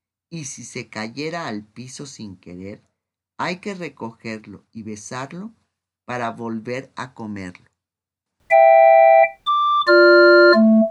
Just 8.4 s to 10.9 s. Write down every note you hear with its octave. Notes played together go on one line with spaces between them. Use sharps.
E5 G5
D6
F4 D5 F6
A3